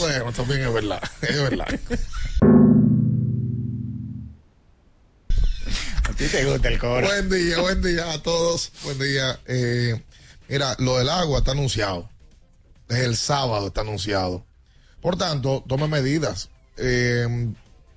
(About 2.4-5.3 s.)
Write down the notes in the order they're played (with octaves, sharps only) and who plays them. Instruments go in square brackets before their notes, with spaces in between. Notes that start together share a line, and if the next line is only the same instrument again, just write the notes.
[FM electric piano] D#2 G#2 B2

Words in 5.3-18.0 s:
A ti te gusta el coro. Buen día, buen día a todos. Buen día. Eh, Mira, lo del agua está anunciado. Desde el sábado está anunciado. Por tanto, tome medidas. Eh,